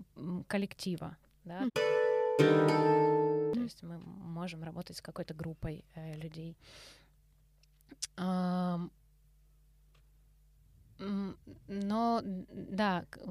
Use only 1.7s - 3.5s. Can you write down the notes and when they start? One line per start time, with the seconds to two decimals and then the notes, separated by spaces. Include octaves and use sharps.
1.76 A4 B4 D5
2.39 D3 D#3 G3 G4
2.68 A4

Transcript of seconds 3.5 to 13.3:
то есть мы можем работать с какой-то группой э, людей. Но да,